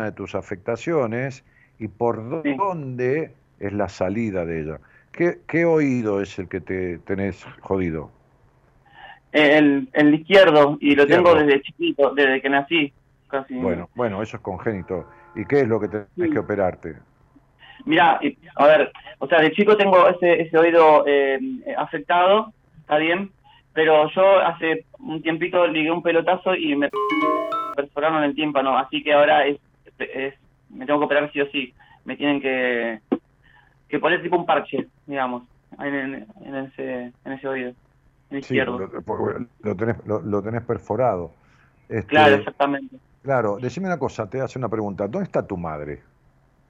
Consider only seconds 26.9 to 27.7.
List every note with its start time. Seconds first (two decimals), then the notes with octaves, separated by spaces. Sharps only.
26.93 G#4 C6
27.09 D4 D#4 C#6 C#7 F#7
27.21 F#4 A#4 D#5 C6 C#6
27.36 E5
27.52 E6